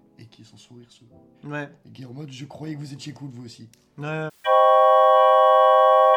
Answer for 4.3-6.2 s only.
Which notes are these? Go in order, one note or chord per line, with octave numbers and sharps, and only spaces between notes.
C5 D#5 G5 B5 C#6